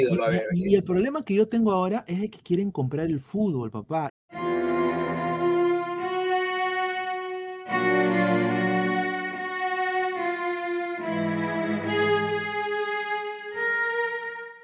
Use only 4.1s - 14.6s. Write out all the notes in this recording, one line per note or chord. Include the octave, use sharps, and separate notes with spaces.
E2 C3 E3 F4
F4
F#4
A#2 F#3 A#3 D4 F#4
F4
F#4
F#4
F4
G#2 E3 G#3 E4
G#4
G#4
A#4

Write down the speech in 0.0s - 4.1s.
ídolo? A y- ver, y, y el problema que yo tengo ahora es de que quieren comprar el fútbol, papá.